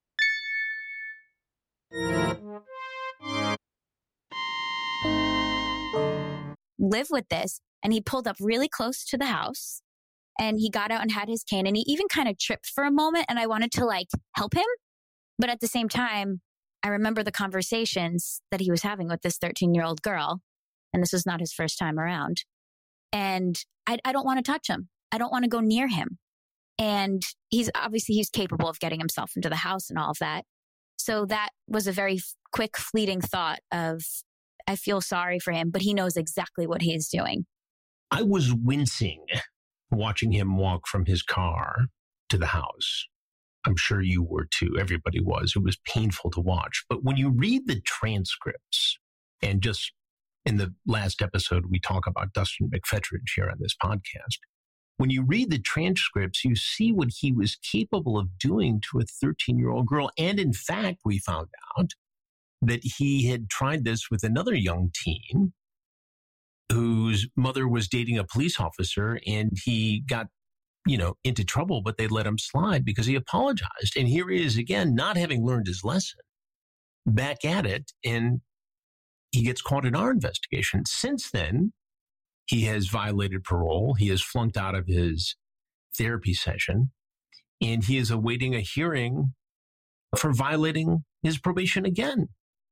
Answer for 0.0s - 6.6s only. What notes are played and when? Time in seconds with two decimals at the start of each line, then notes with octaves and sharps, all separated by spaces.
0.19 A6 C#7
1.93 D#2 A2 F3 E4 A#4 A#6
2.37 G#3
2.67 C5
3.22 G#2 C#4 D#4 C6 D6
4.33 A#5 C6
5.02 G#1 A3 C4 D#4
5.93 F#1 D3 A4 D#5